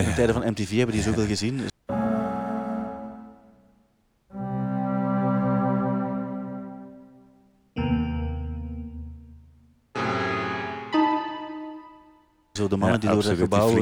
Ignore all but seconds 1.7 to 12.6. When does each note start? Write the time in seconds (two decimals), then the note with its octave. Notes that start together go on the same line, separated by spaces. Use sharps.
1.89 C2 A3 C#5 G#5
4.34 C3 G3
7.76 D#2 C3 A#3 B3
9.95 F#2 A2 C3 G#4
10.93 D#4 A5 B5